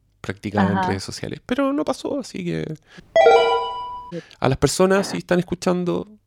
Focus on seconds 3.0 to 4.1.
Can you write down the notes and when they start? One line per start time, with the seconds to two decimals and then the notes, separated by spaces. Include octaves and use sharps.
3.16 E5
3.21 G5
3.26 A#4
3.31 G5
3.36 B5